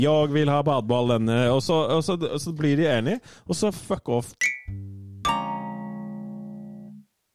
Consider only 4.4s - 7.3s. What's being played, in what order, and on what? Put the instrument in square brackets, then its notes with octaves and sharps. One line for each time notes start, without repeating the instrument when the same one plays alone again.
[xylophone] B6 C#7 D7
[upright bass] G2
[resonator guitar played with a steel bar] F2 C#4 A#5 [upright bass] D3 G#3 [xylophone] D6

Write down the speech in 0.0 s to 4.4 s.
jeg vil ha badeballen', og så, og, så, og så blir de enige, og så fuck off